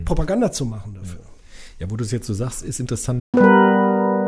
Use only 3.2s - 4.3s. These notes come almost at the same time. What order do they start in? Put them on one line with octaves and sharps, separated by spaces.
B3 B4 G3 A#4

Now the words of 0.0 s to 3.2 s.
Propaganda zu machen dafür. Ja, wo du es jetzt so sagst, ist interessant.